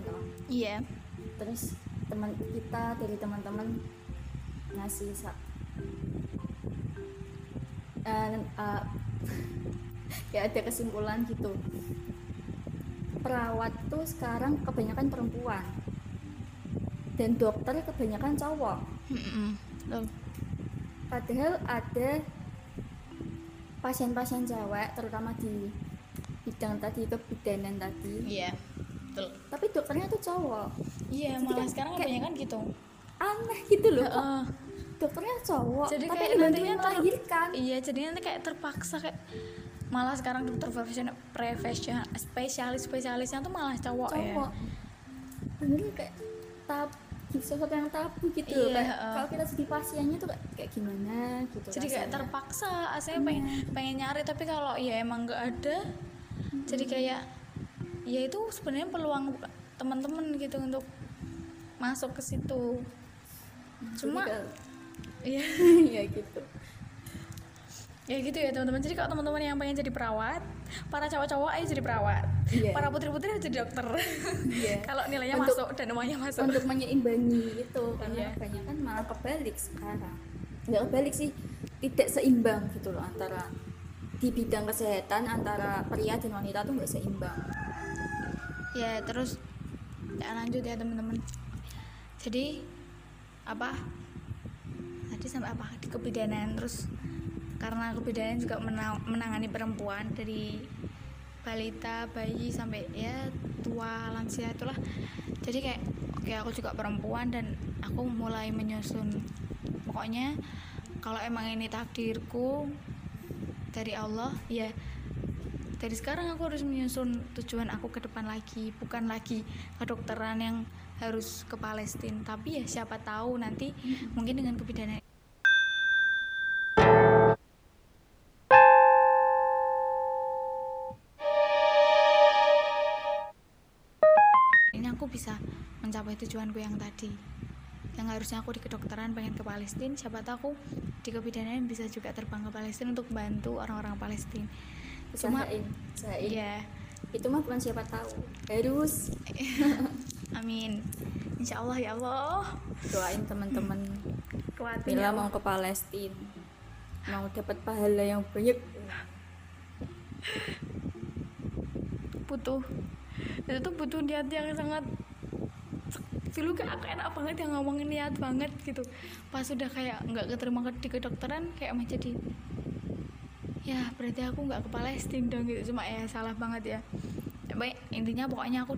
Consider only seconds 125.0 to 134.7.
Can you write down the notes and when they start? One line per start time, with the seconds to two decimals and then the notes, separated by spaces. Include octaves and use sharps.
125.45 G6
126.77 D#1 E2 A2 A4
128.51 C5 G#5 A5
131.22 D5 D#5 G#5 A#5
134.03 D#5
134.17 G#5
134.34 C6
134.53 A#6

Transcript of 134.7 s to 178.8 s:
ini aku bisa mencapai tujuanku yang tadi. Yang harusnya aku di kedokteran pengen ke Palestina siapa tahu aku di kebidanan bisa juga terbang ke Palestina untuk bantu orang-orang Palestina. Cuma usahain ya itu mah bukan siapa tahu. Harus. Amin. Insya Allah ya Allah. Doain teman-teman. Kuatin Mila ya mau ke Palestina mau dapat pahala yang banyak butuh. Itu tuh butuh niat yang sangat dulu kayak aku enak banget yang ngomongin niat banget gitu. Pas udah kayak nggak keterima ke- di kedokteran kayak mah jadi ya berarti aku nggak ke Palestina dong gitu. Cuma ya salah banget ya. Baik intinya pokoknya aku